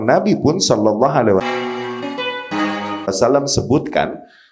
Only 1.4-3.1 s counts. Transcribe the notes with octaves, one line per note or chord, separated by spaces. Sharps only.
A#2
C#4
B4
G2